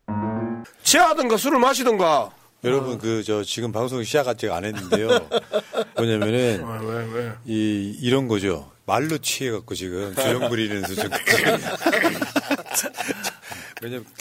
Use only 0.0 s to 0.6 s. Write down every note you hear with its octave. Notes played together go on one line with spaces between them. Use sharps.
G#2
A2
A#2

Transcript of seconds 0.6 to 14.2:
취하든가 술을 마시든가. 여러분 그저 지금 방송 시작 아직 안 했는데요. 뭐냐면은 왜, 왜? 이 이런 거죠. 말로 취해 갖고 지금 조용 부리는 수준. 왜냐면